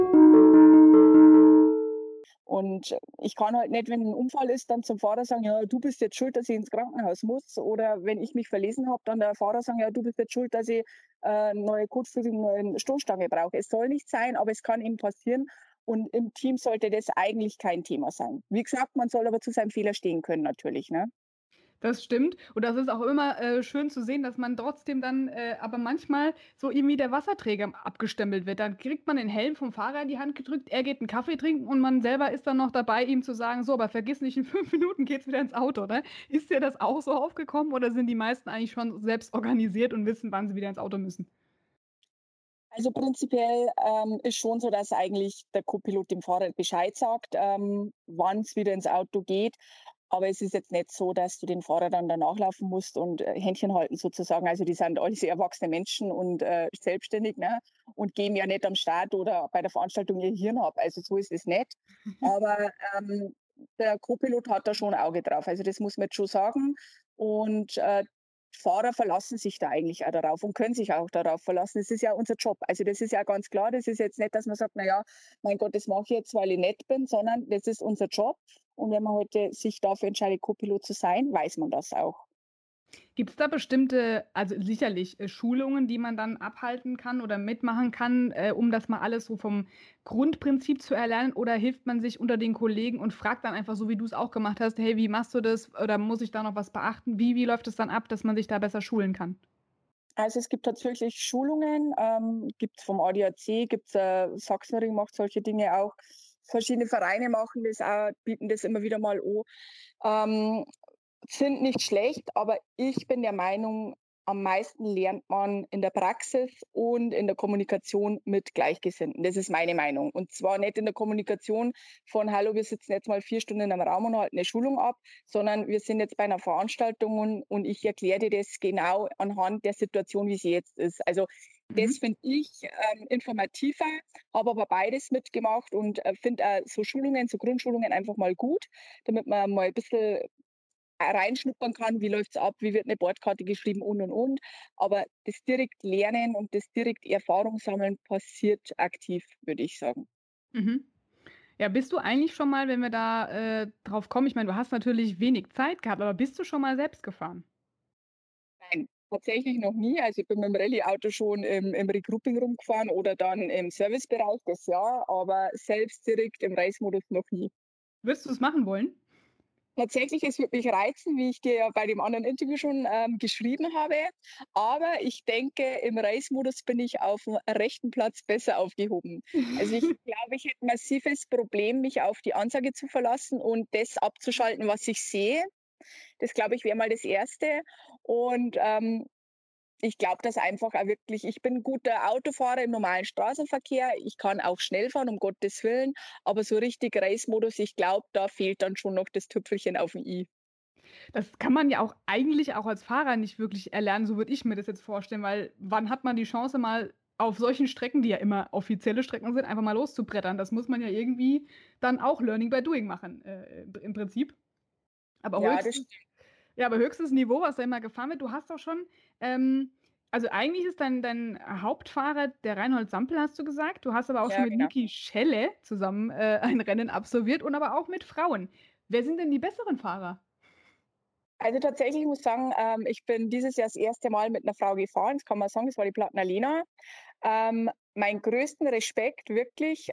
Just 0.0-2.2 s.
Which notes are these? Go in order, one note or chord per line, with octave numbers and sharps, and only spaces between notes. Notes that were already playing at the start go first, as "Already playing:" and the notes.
Already playing: F#4
D#4
A4
D#4
D#4
A4
D#4
A4